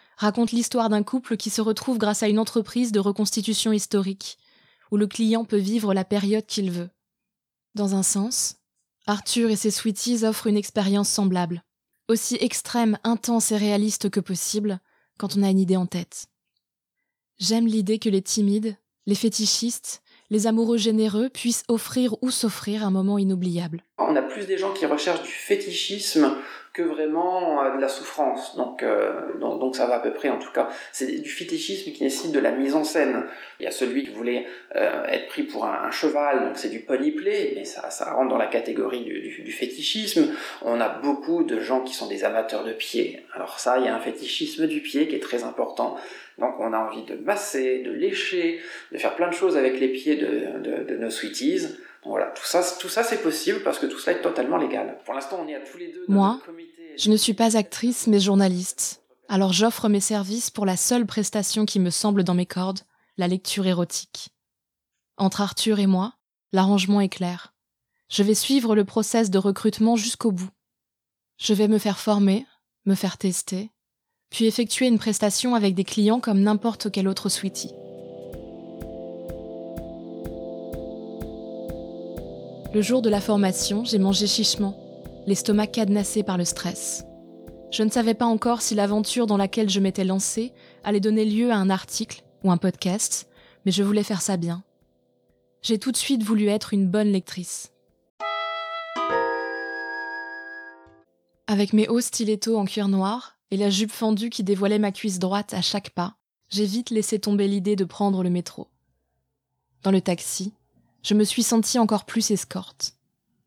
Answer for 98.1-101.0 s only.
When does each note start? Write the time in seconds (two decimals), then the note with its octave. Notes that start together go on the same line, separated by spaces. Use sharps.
98.20 G#4 E5
98.96 E4 G4 D#6
99.09 A#4 C5 A#5 G#6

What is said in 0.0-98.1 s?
raconte l'histoire d'un couple qui se retrouve grâce à une entreprise de reconstitution historique, où le client peut vivre la période qu'il veut. Dans un sens, Arthur et ses sweeties offrent une expérience semblable, aussi extrême, intense et réaliste que possible quand on a une idée en tête. J'aime l'idée que les timides, les fétichistes, les amoureux généreux puissent offrir ou s'offrir un moment inoubliable. On a plus des gens qui recherchent du fétichisme que vraiment euh, de la souffrance. Donc, euh, donc, ça va à peu près en tout cas. C'est du fétichisme qui nécessite de la mise en scène. Il y a celui qui voulait euh, être pris pour un, cheval, donc c'est du pony play, mais ça, ça rentre dans la catégorie du, du, du, fétichisme. On a beaucoup de gens qui sont des amateurs de pieds. Alors ça, il y a un fétichisme du pied qui est très important. Donc on a envie de masser, de lécher, de faire plein de choses avec les pieds de, de, de nos sweeties. Voilà, tout ça, tout ça c'est possible parce que tout cela est totalement légal. Pour l'instant, on est à tous les deux. Dans Moi, le comité... Je ne suis pas actrice, mais journaliste. Alors j'offre mes services pour la seule prestation qui me semble dans mes cordes, la lecture érotique. Entre Arthur et moi, l'arrangement est clair. Je vais suivre le process de recrutement jusqu'au bout. Je vais me faire former, me faire tester, puis effectuer une prestation avec des clients comme n'importe quel autre sweetie. Le jour de la formation, j'ai mangé chichement, l'estomac cadenassé par le stress. Je ne savais pas encore si l'aventure dans laquelle je m'étais lancée allait donner lieu à un article ou un podcast, mais je voulais faire ça bien. J'ai tout de suite voulu être une bonne lectrice.